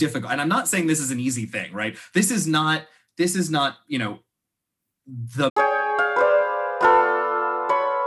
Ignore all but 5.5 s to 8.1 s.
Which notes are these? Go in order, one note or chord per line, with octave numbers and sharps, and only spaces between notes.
G#4 C#5 G5
F5
B4 C5 D5
B3 F4 A4
C#5 B5